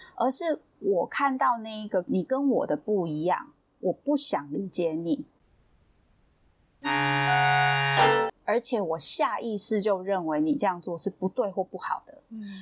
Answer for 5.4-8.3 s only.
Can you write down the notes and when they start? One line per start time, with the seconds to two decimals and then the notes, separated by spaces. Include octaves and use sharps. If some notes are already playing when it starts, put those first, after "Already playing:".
6.84 C#3 D4 A#5
7.27 F#5
7.97 G3 A#3 A4 B4